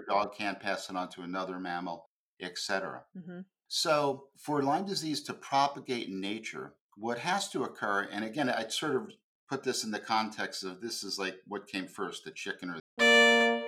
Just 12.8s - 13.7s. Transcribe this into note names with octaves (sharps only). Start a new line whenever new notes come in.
A#3 D5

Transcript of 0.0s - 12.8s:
dog can't pass it on to another mammal, etc. Mm-hmm. So, for Lyme disease to propagate in nature, what has to occur, and again, I sort of put this in the context of this is like what came first, the chicken or